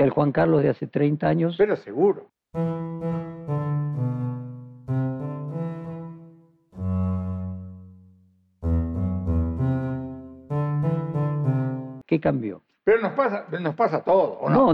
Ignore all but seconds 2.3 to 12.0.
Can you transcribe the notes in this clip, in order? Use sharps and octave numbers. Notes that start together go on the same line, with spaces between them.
E3
E3
D3
B2
C3
D3
E3
F#2
E2
F#2
E2
C3
D3
E3
D3
C3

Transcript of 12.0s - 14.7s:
¿qué cambió? Pero nos pasa, nos pasa todo, ¿o No, no?